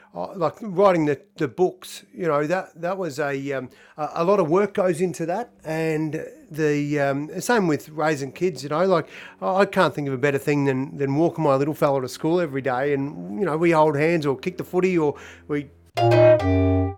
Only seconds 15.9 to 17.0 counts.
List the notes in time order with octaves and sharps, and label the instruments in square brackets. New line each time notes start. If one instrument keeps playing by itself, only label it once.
[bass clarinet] A#2 [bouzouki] F5
[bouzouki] D#4 B4
[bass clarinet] F#2 [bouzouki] G4